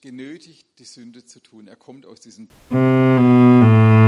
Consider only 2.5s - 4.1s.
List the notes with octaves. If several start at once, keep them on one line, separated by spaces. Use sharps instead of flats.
C3
B2
A2